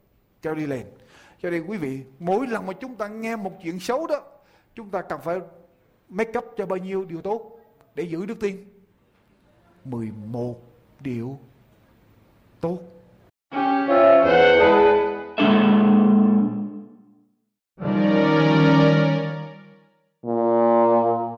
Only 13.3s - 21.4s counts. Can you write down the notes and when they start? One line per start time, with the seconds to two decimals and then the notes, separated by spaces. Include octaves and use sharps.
13.52 C#4 G4
13.88 F3 C#4 F4 C#5 E5
14.24 E2 C5 F#5
14.60 E2 G#3 G#4 B4 A5
15.38 A#2 G#3 D4 A4 E5
17.80 D#3 F3 G3 C#4 A#4 D5
20.25 A#2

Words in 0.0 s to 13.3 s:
kéo đi lên. Cho nên quý vị, mỗi lần mà chúng ta nghe một chuyện xấu đó, chúng ta cần phải make up cho bao nhiêu điều tốt để giữ đức tin? 11 điều tốt.